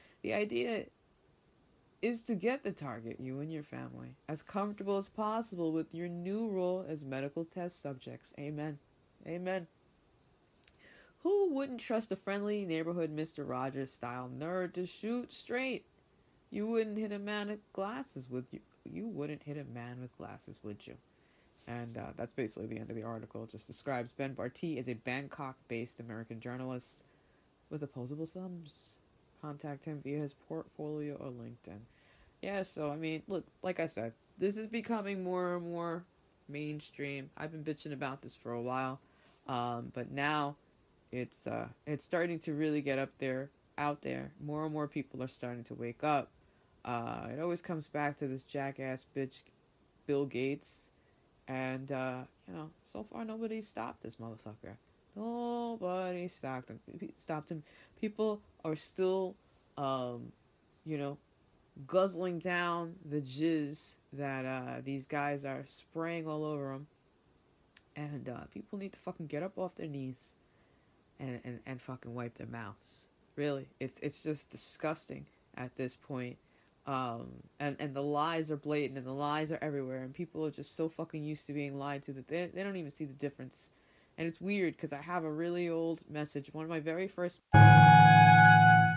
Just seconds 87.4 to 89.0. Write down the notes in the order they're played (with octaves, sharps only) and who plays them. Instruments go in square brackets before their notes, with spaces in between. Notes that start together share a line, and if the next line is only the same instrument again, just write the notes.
[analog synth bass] A2 [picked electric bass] D3 E3 [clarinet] F#5 [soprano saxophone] G#5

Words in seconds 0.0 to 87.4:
The idea is to get the target, you and your family, as comfortable as possible with your new role as medical test subjects. Amen. Amen. Who wouldn't trust a friendly neighborhood Mr. Rogers style nerd to shoot straight? You wouldn't hit a man with glasses, would you? You wouldn't hit a man with glasses, would you? And uh, that's basically the end of the article. It just describes Ben Bartee as a Bangkok based American journalist with opposable thumbs. Contact him via his portfolio or LinkedIn. Yeah, so I mean, look, like I said, this is becoming more and more mainstream. I've been bitching about this for a while, um, but now it's uh, it's starting to really get up there, out there. More and more people are starting to wake up. Uh, it always comes back to this jackass bitch, Bill Gates, and uh, you know, so far nobody stopped this motherfucker. Nobody stopped him. Stopped him. People are still, um, you know, guzzling down the jizz that uh, these guys are spraying all over them. And uh, people need to fucking get up off their knees and, and, and fucking wipe their mouths. Really, it's it's just disgusting at this point. Um, and and the lies are blatant and the lies are everywhere and people are just so fucking used to being lied to that they they don't even see the difference. And it's weird because I have a really old message, one of my very first